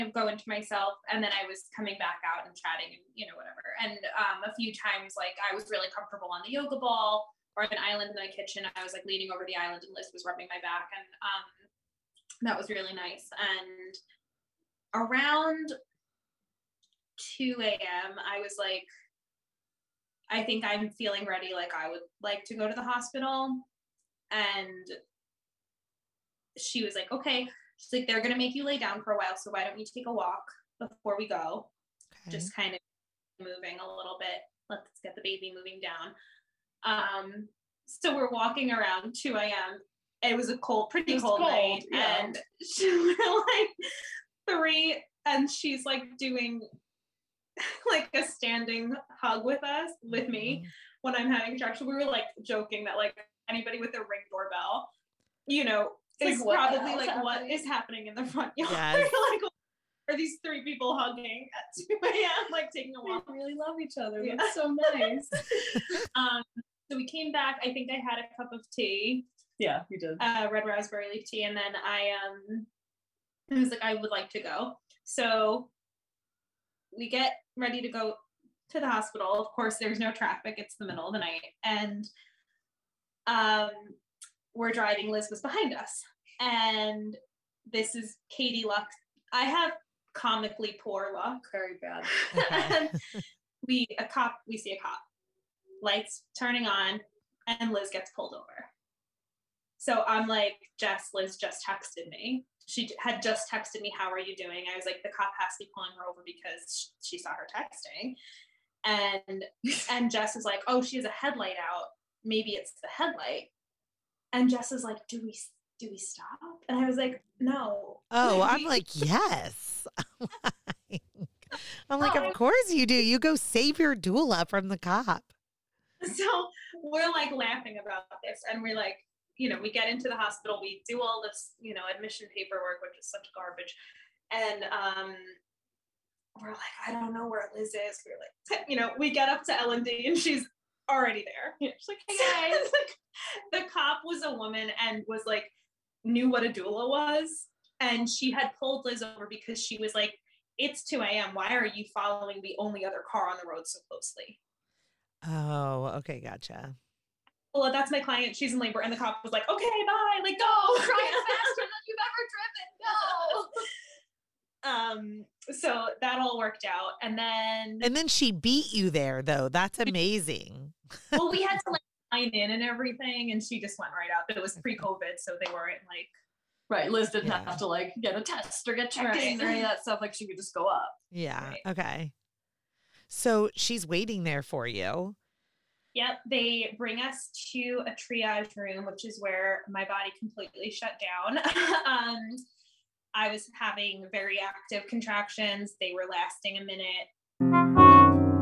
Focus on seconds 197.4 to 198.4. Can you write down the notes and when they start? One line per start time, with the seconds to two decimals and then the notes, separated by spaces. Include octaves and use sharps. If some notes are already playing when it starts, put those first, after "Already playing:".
Already playing: C3 F3 C4
197.53 F4
197.76 F#2 D#3 F#3 C4 F#4